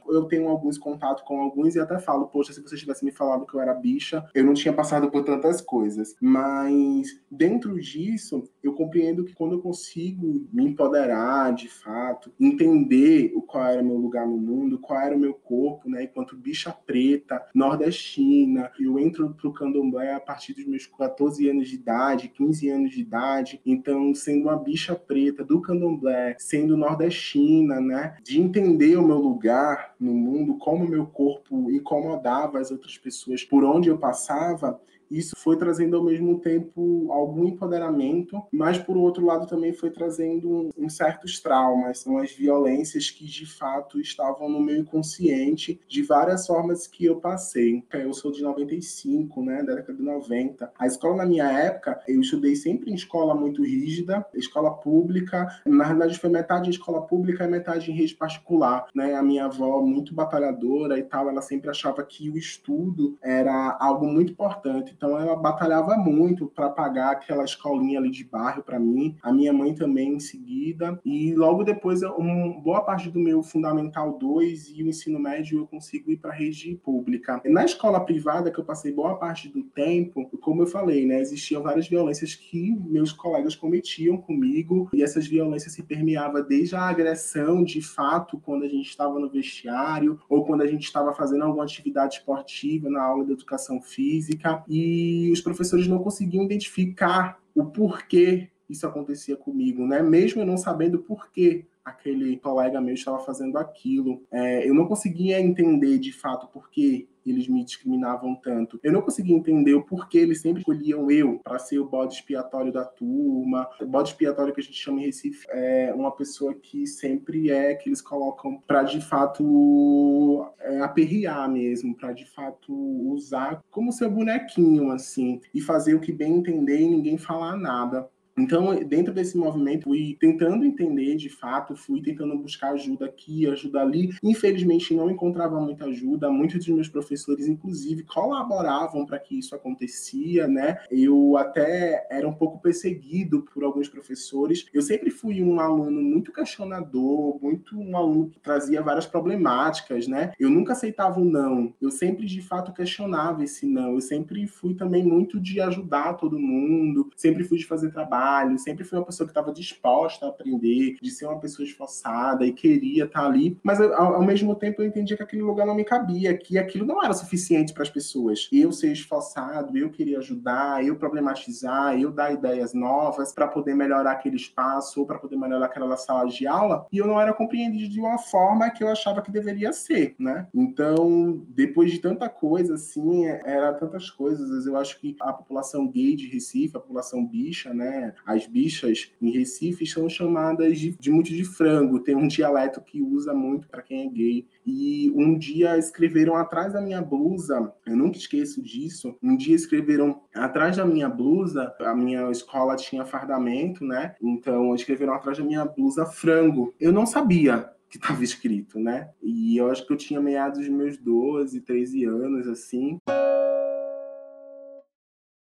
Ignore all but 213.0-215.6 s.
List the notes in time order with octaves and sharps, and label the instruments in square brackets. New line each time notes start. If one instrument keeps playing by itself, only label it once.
[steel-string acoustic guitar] C#4 C#5 D#5 F#5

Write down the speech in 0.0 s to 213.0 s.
Eu tenho alguns contatos com alguns e até falo, poxa, se você tivesse me falado que eu era bicha, eu não tinha passado por tantas coisas. Mas dentro disso, eu compreendo que quando eu consigo me empoderar de fato, entender qual era o meu lugar no mundo, qual era o meu corpo, né? Enquanto bicha preta, nordestina, eu entro pro candomblé a partir dos meus 14 anos de idade, 15 anos de idade, então sendo uma bicha preta do candomblé, sendo nordestina, né, de entender o meu lugar no mundo, como meu corpo incomodava as outras pessoas por onde eu passava, isso foi trazendo ao mesmo tempo algum empoderamento, mas por outro lado também foi trazendo uns certos traumas, são as violências que de fato estavam no meu inconsciente de várias formas que eu passei. Eu sou de 95, né, da década de 90. A escola na minha época, eu estudei sempre em escola muito rígida, escola pública. Na realidade foi metade em escola pública e metade em rede particular, né? A minha avó muito batalhadora e tal, ela sempre achava que o estudo era algo muito importante então ela batalhava muito para pagar aquela escolinha ali de bairro para mim, a minha mãe também em seguida, e logo depois, uma boa parte do meu Fundamental 2 e o ensino médio eu consigo ir para a rede pública. Na escola privada, que eu passei boa parte do tempo, como eu falei, né, existiam várias violências que meus colegas cometiam comigo, e essas violências se permeavam desde a agressão de fato, quando a gente estava no vestiário, ou quando a gente estava fazendo alguma atividade esportiva na aula de educação física, e e os professores não conseguiam identificar o porquê isso acontecia comigo, né? Mesmo eu não sabendo por que aquele colega meu estava fazendo aquilo. É, eu não conseguia entender de fato por que eles me discriminavam tanto. Eu não conseguia entender o porquê eles sempre escolhiam eu para ser o bode expiatório da turma. O bode expiatório que a gente chama em Recife é uma pessoa que sempre é que eles colocam para de fato é, aperrear mesmo, para de fato usar como seu bonequinho assim e fazer o que bem entender e ninguém falar nada. Então, dentro desse movimento, fui tentando entender de fato, fui tentando buscar ajuda aqui, ajuda ali. Infelizmente, não encontrava muita ajuda. Muitos dos meus professores, inclusive, colaboravam para que isso acontecia, né? Eu até era um pouco perseguido por alguns professores. Eu sempre fui um aluno muito questionador, muito um aluno que trazia várias problemáticas, né? Eu nunca aceitava o um não. Eu sempre, de fato, questionava esse não. Eu sempre fui também muito de ajudar todo mundo, sempre fui de fazer trabalho trabalho, sempre fui uma pessoa que estava disposta a aprender, de ser uma pessoa esforçada e queria estar ali, mas ao, ao mesmo tempo eu entendia que aquele lugar não me cabia, que aquilo não era suficiente para as pessoas. Eu ser esforçado, eu queria ajudar, eu problematizar, eu dar ideias novas para poder melhorar aquele espaço ou para poder melhorar aquela sala de aula, e eu não era compreendido de uma forma que eu achava que deveria ser, né? Então, depois de tanta coisa, assim, era tantas coisas, eu acho que a população gay de Recife, a população bicha, né? As bichas em Recife são chamadas de, de muito de frango, tem um dialeto que usa muito para quem é gay. E um dia escreveram atrás da minha blusa, eu nunca esqueço disso, um dia escreveram atrás da minha blusa, a minha escola tinha fardamento, né? Então escreveram atrás da minha blusa frango. Eu não sabia que estava escrito, né? E eu acho que eu tinha meados dos meus 12, 13 anos, assim.